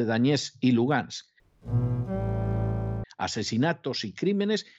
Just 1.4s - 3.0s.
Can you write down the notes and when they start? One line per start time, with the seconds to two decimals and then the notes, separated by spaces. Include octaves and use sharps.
1.64 A1 B2
2.10 A1 G3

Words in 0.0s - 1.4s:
Donetsk y Lugansk,